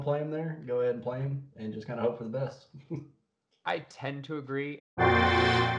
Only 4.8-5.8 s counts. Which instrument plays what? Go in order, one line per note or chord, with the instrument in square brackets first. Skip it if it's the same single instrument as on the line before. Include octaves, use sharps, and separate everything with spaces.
[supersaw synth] F2 A#2 F#4 G5 C6 A6